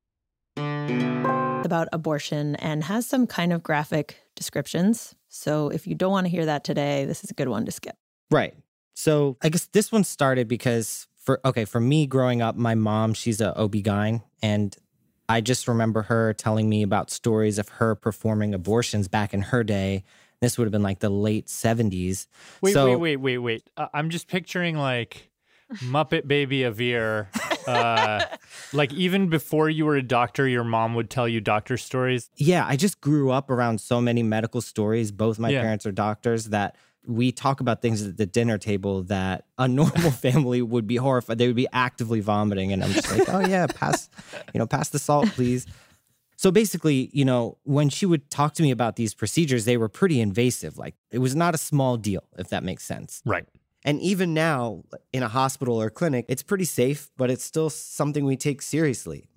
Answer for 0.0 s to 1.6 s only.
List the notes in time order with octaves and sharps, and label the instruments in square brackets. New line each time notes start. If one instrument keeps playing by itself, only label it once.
[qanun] D3
B2
E5
[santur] C5 G5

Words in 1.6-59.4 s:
about abortion and has some kind of graphic descriptions. So if you don't want to hear that today, this is a good one to skip. Right. So I guess this one started because for okay, for me growing up, my mom, she's a OB-GYN and I just remember her telling me about stories of her performing abortions back in her day. This would have been like the late 70s. Wait, so, wait, wait, wait, wait. Uh, I'm just picturing like Muppet Baby Avir. Uh, like even before you were a doctor, your mom would tell you doctor stories. Yeah, I just grew up around so many medical stories. Both my Yeah. parents are doctors that we talk about things at the dinner table that a normal family would be horrified. They would be actively vomiting, and I'm just like, oh yeah, pass, you know, pass the salt, please. So basically, you know, when she would talk to me about these procedures, they were pretty invasive. Like it was not a small deal, if that makes sense. Right. And even now, in a hospital or clinic, it's pretty safe, but it's still something we take seriously.